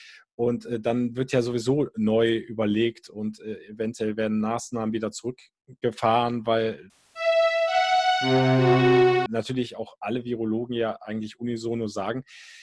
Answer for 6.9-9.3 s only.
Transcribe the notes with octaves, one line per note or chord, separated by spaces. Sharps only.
E5
F#5
C3
F#4